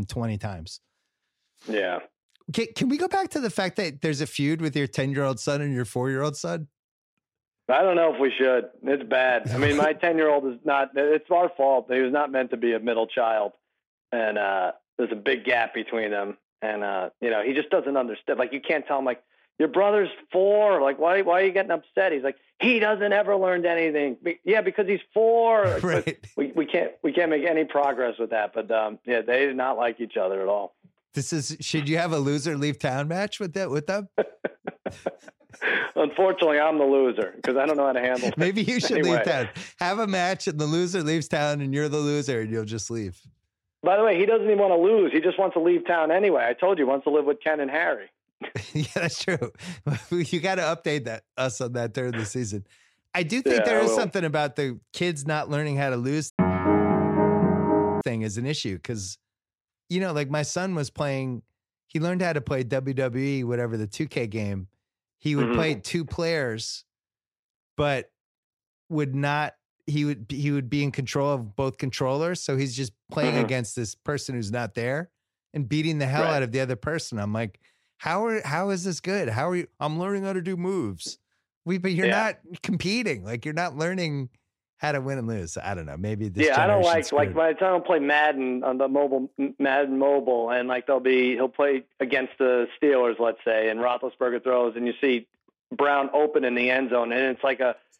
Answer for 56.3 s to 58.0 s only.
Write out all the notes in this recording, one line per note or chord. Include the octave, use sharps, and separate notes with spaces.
F#2
D#3 G#3 D#4
F#2
D#3 G#3 D#4
F#2
D#3 G#3 D#4